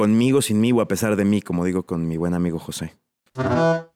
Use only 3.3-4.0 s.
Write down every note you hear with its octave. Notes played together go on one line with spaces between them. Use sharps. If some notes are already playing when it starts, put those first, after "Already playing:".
C3
G2
B2
E3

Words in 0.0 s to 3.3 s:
conmigo, sin mí o a pesar de mí, como digo con mi buen amigo José.